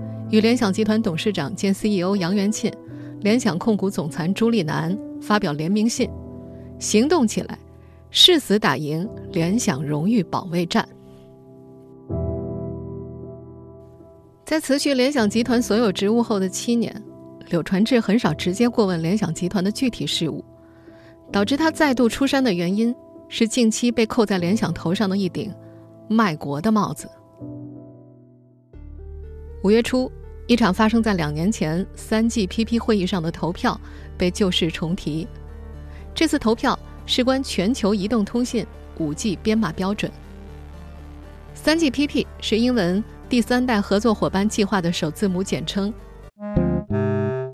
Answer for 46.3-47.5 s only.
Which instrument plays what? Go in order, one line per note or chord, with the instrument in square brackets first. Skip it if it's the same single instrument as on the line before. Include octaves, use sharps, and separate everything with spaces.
[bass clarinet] G#3
[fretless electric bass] D2 F3 C4
[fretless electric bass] G#2 [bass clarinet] C3